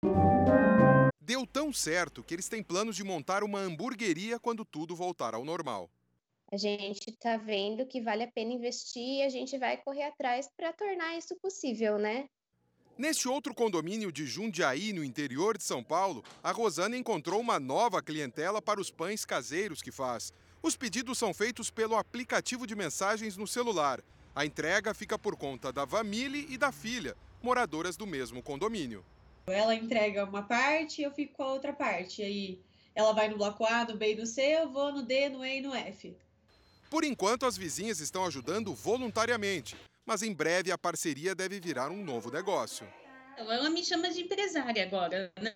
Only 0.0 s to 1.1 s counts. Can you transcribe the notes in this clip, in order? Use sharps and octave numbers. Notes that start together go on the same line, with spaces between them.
G3 G#3 D#4 F#4 G4 D5
F#2 E3 G5
B3 C4
C#4 C5 D#5
G3 A3
C#3 C4 E4 C5 G5 C6